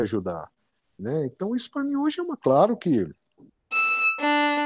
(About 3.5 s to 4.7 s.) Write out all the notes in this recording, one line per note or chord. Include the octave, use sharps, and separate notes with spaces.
E6
D4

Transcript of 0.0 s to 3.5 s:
ajudar. Né? Então, isso para mim hoje é uma. Claro que